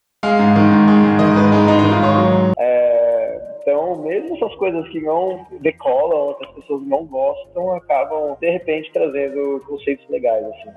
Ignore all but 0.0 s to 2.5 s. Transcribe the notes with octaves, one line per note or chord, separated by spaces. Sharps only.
G#3 F5
G#2
D#3
G#2
G#3
G#2
D#3 D#5
G#2 B4
G#3 D#4
G#2 D#4
D#4
D#3
F4
G#2 C#5
F#3